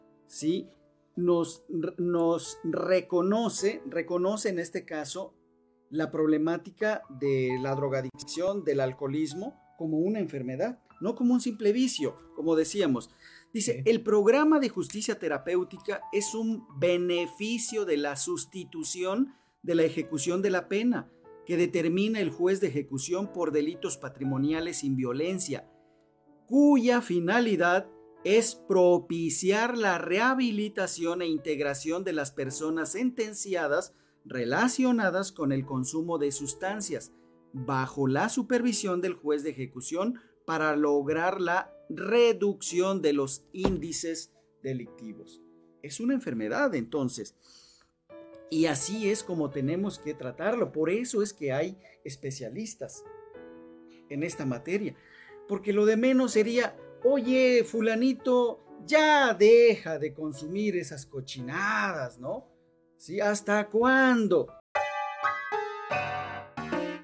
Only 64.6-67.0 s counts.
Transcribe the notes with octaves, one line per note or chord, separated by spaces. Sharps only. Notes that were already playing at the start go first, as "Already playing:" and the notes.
D5 G5 G#5 D6 B6
C#6 D#6 G6 G#6 B6
G#4 A4
G1 C#2 D5 F#5 D#7 E7
D#2
F3 D4 D#4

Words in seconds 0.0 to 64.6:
¿sí? Nos, nos reconoce, reconoce en este caso la problemática de la drogadicción, del alcoholismo, como una enfermedad, no como un simple vicio, como decíamos. Dice, el programa de justicia terapéutica es un beneficio de la sustitución de la ejecución de la pena que determina el juez de ejecución por delitos patrimoniales sin violencia, cuya finalidad es propiciar la rehabilitación e integración de las personas sentenciadas relacionadas con el consumo de sustancias, bajo la supervisión del juez de ejecución para lograr la reducción de los índices delictivos. Es una enfermedad entonces. Y así es como tenemos que tratarlo. Por eso es que hay especialistas en esta materia. Porque lo de menos sería, oye, fulanito, ya deja de consumir esas cochinadas, ¿no? ¿Sí? ¿Hasta cuándo?